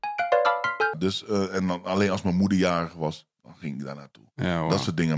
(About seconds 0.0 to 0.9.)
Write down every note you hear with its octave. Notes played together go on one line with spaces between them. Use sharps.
G#5
F5 F#6 D7
B4 C#5 D5 F5 C6
F5 A5 B5 D6 E6 F6
C6 F6 B6 C7
A4 G#5 F6 G6